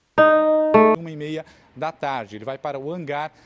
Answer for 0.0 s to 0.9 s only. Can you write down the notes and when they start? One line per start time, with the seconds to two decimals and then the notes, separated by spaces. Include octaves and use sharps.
0.18 D#4
0.74 A3